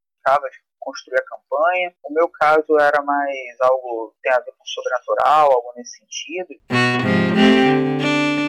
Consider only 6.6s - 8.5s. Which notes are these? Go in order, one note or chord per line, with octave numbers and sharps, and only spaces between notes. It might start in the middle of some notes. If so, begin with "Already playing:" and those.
B2 F#4
G#2 C3 F3
A3 C4 G4
D3
D4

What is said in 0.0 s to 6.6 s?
ficava de construir a campanha. O meu caso era mais algo tem a ver com sobrenatural, algo nesse sentido.